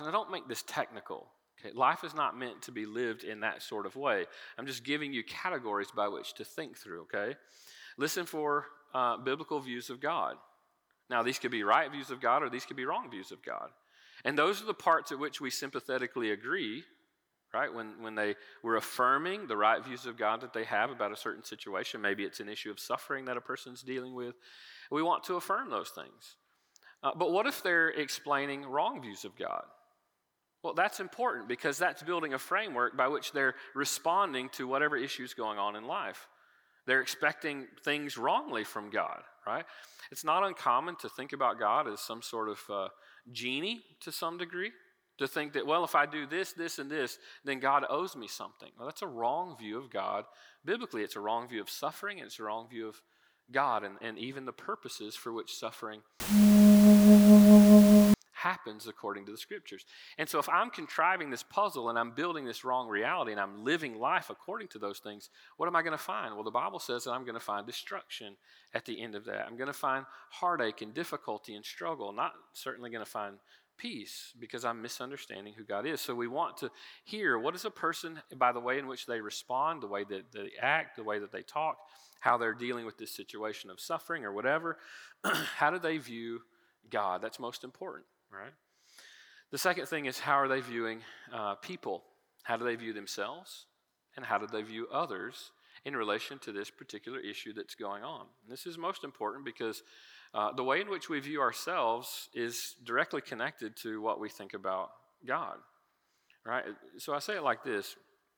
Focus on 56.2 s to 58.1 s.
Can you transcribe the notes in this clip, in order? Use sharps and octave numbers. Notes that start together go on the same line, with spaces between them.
G#3